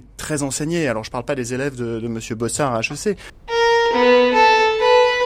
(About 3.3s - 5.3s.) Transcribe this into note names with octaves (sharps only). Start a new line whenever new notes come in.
A#4
B3
A4
B4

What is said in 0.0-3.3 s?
est très enseigné. Alors je parle pas des élèves de, de Monsieur Bossard à HEC.